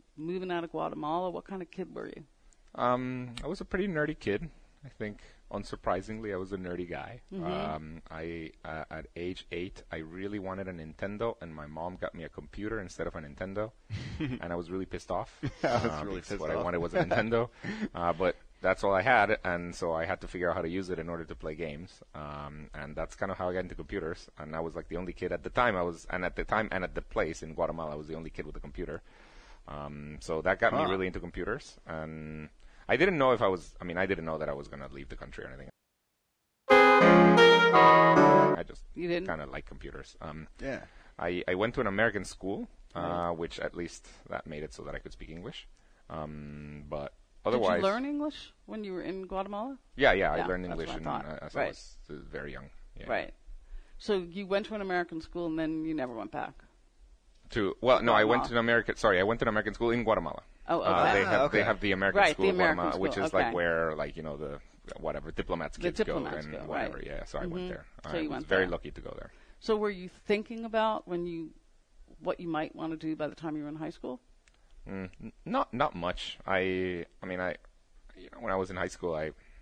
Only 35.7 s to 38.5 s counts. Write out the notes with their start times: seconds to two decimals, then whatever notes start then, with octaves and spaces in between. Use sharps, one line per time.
36.70 C4 G#4 B4 C5
37.00 F3 G#3 C#4
37.37 A#4
37.73 E3 F#4 G#4 C#5 D#5 B5
38.14 D3 F#3 G3 D4 E4